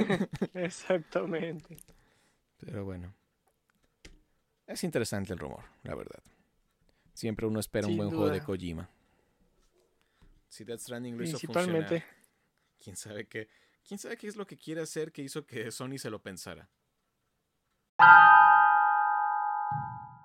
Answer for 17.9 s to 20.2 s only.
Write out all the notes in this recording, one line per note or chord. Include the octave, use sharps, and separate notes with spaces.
G#5 A5 B5 D#6 F6 G6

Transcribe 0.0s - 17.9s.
Exactamente. Pero bueno. Es interesante el rumor, la verdad. Siempre uno espera un buen juego de Kojima. Si Death Stranding lo hizo funcionar, quién sabe qué, quién sabe qué es lo que quiere hacer que hizo que Sony se lo pensara.